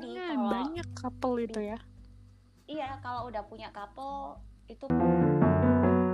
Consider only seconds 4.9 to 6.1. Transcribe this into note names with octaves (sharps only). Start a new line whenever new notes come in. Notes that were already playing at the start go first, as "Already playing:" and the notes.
Already playing: E2
F3
D3
F#2
B3
F#3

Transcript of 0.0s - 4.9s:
Jadi kalau- banyak couple itu ya Iya, kalau udah punya couple itu